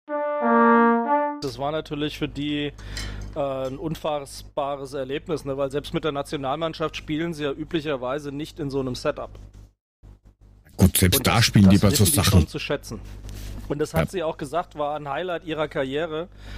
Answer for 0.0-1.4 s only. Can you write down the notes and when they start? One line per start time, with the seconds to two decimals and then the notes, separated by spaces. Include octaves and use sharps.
0.10 D4
0.42 A#3
1.05 D4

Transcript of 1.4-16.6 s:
Das war natürlich für die äh, ein unfassbares Erlebnis, ne? weil selbst mit der Nationalmannschaft spielen sie ja üblicherweise nicht in so einem Setup. Gut, selbst und da das, spielen das die bei so Sachen. Schon zu schätzen. Und das hat ja. sie auch gesagt, war ein Highlight ihrer Karriere,